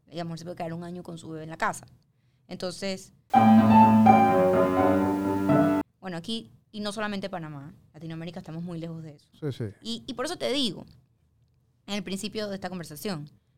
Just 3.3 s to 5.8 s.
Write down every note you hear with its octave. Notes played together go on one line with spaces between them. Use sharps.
A2 G5
A2
A5
A2
F#2 G5
F#3
F#2
G2 F#5
G2
G2
D3 E5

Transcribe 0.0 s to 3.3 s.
Y a lo mejor se puede quedar un año con su bebé en la casa. Entonces,